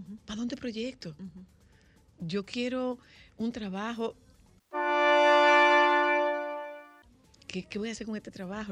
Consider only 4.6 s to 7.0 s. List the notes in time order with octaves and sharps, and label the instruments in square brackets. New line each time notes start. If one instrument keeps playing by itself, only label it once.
[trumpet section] D4 F4 D5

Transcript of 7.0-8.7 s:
¿Qué, qué voy a hacer con este trabajo?